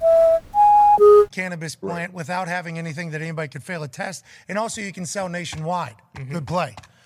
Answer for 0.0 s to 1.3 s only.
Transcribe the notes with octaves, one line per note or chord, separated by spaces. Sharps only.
E5
G#5
G#4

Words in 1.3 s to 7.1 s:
cannabis plant without having anything that anybody could fail a test. And also you can sell nationwide. Good play.